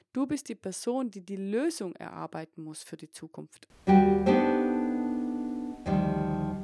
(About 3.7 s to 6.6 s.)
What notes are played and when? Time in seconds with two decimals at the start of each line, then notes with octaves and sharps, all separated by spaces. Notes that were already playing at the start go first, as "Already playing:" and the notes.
3.87 D#2 G3 F#4 G4 G5
4.26 B3 D4 D#4 G4 A4 C5
5.86 D2 D#3 F3 G3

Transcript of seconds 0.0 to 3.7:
Du bist die Person, die die Lösung erarbeiten muss für die Zukunft.